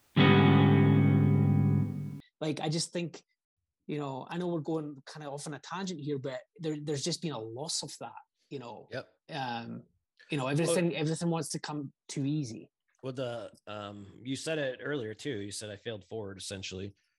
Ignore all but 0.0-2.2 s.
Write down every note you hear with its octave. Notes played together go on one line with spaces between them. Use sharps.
G#2 D3 G3 B3 C#4 F#4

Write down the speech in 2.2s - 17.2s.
like i just think you know i know we're going kind of off on a tangent here but there, there's just been a loss of that you know. Yep. Um you know everything well, everything wants to come too easy. Well the um you said it earlier too. You said i failed forward essentially.